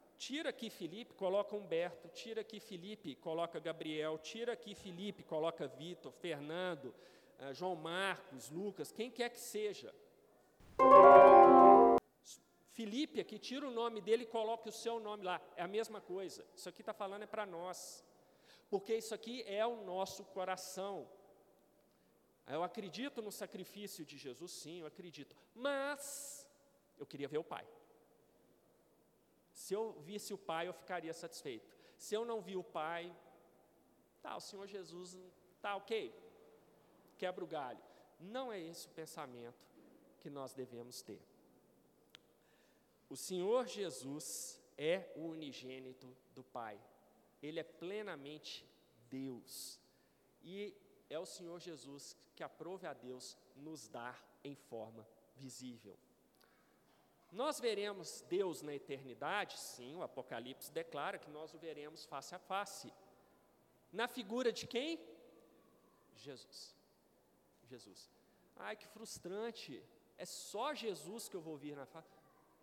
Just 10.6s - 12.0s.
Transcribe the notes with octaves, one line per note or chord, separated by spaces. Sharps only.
C4 C5
G3 C#5
F5
G3 G5
G5
F4 G#5
C4
G3
A#3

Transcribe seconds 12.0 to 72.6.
Felipe aqui, tira o nome dele e coloque o seu nome lá. É a mesma coisa. Isso aqui está falando é para nós. Porque isso aqui é o nosso coração. Eu acredito no sacrifício de Jesus, sim, eu acredito. Mas eu queria ver o Pai. Se eu visse o Pai, eu ficaria satisfeito. Se eu não vi o Pai, tá, o Senhor Jesus, tá ok, quebra o galho. Não é esse o pensamento que nós devemos ter. O Senhor Jesus é o unigênito do Pai. Ele é plenamente Deus. E é o Senhor Jesus que aprove a Deus nos dar em forma visível. Nós veremos Deus na eternidade? Sim, o Apocalipse declara que nós o veremos face a face. Na figura de quem? Jesus. Jesus. Ai, que frustrante. É só Jesus que eu vou vir na face.